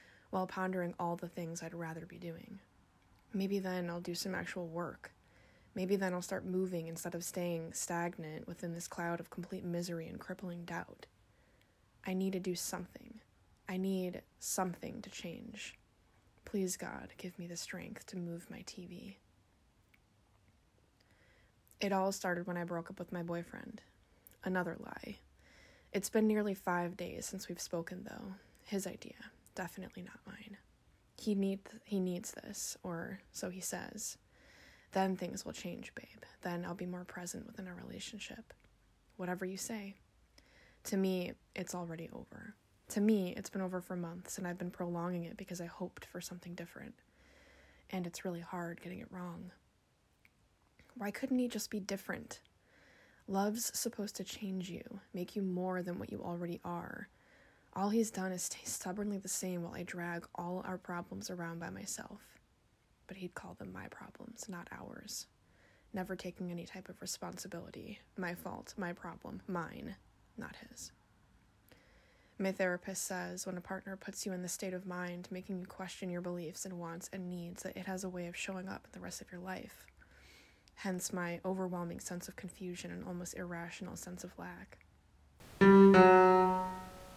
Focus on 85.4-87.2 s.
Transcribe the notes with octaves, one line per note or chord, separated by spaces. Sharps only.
G3
F#3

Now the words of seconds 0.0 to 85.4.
while pondering all the things I'd rather be doing. Maybe then I'll do some actual work. Maybe then I'll start moving instead of staying stagnant within this cloud of complete misery and crippling doubt. I need to do something. I need something to change. Please, God, give me the strength to move my TV. It all started when I broke up with my boyfriend. Another lie. It's been nearly five days since we've spoken, though. His idea, definitely not mine. He need he needs this, or so he says. Then things will change, babe. Then I'll be more present within our relationship. Whatever you say. To me, it's already over. To me, it's been over for months, and I've been prolonging it because I hoped for something different. And it's really hard getting it wrong. Why couldn't he just be different? Love's supposed to change you, make you more than what you already are. All he's done is stay stubbornly the same while I drag all our problems around by myself. But he'd call them my problems, not ours. Never taking any type of responsibility. My fault, my problem, mine, not his. My therapist says when a partner puts you in the state of mind, making you question your beliefs and wants and needs, that it has a way of showing up in the rest of your life. Hence my overwhelming sense of confusion and almost irrational sense of lack.